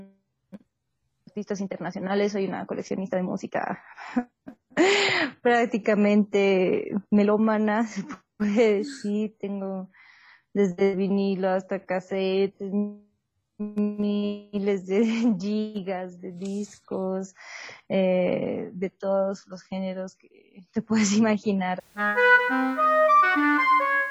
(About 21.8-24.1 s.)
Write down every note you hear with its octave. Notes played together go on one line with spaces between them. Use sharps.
G#3
B4
B4
C4
D#5
D6
F#4
D4
C6
C#5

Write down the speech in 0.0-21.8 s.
artistas internacionales, soy una coleccionista de música prácticamente melómana, se puede decir, tengo desde vinilo hasta cassette, miles de gigas de discos, eh, de todos los géneros que te puedes imaginar.